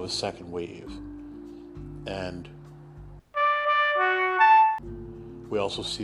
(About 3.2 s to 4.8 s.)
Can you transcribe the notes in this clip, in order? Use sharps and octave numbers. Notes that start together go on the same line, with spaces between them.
D5
D5
F#4
A5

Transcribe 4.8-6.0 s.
we also see